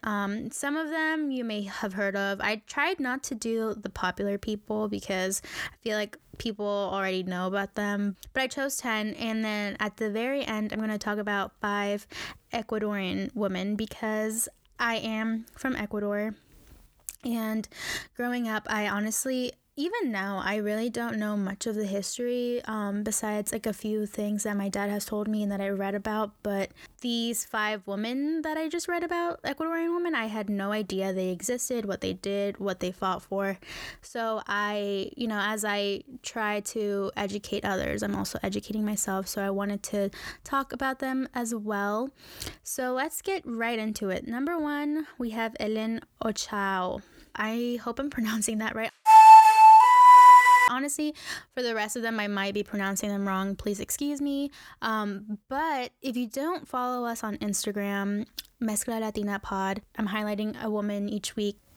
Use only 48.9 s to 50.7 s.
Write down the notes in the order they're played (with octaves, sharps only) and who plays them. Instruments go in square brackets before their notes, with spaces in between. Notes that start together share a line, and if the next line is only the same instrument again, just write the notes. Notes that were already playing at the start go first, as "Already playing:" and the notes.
[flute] A5
A5
B5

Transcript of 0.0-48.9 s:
Um, some of them you may have heard of. I tried not to do the popular people because I feel like people already know about them, but I chose 10. And then at the very end, I'm going to talk about five Ecuadorian women because I am from Ecuador. And growing up, I honestly even now, I really don't know much of the history um, besides like a few things that my dad has told me and that I read about. But these five women that I just read about, Ecuadorian women, I had no idea they existed, what they did, what they fought for. So I, you know, as I try to educate others, I'm also educating myself. So I wanted to talk about them as well. So let's get right into it. Number one, we have Helen Ochoa. I hope I'm pronouncing that right.